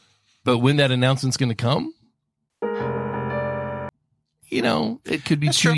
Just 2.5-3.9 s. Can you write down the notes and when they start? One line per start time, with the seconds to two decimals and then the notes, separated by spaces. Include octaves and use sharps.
2.62 G#3 A#4
2.80 F1
2.96 G#3
3.13 F1
3.30 D5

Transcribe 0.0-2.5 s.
But when that announcement's going to come